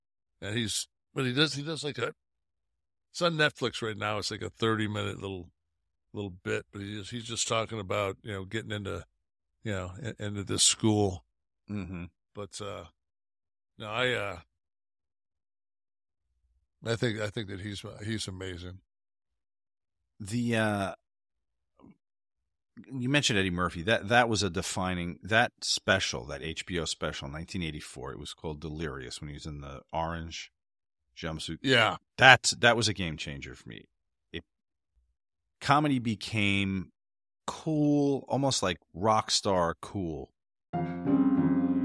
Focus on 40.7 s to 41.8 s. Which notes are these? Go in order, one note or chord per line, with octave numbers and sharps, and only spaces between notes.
F2 F5
C#3 G3 C4
F2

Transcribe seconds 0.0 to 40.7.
and he's, but he does, he does like a, it's on Netflix right now. It's like a 30 minute little, little bit, but he's, he's just talking about, you know, getting into, you know, in- into this school. Mm-hmm. But, uh, no, I, uh, I think, I think that he's, he's amazing. The uh you mentioned Eddie Murphy. That that was a defining that special, that HBO special in 1984. It was called Delirious when he was in the orange jumpsuit. Yeah. That that was a game changer for me. It comedy became cool, almost like rock star cool